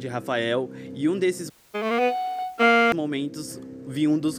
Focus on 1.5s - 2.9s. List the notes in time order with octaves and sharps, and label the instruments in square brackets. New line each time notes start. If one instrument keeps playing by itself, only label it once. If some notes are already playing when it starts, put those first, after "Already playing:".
[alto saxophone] G#3
A3
A#3
[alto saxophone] B3 [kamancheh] F#5
[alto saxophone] A#3 [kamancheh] F5